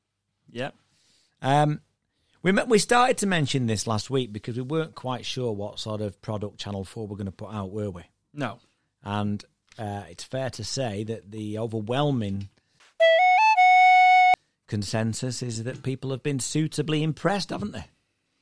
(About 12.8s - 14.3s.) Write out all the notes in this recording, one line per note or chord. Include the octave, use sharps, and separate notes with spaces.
E5
F#5
A5
F#5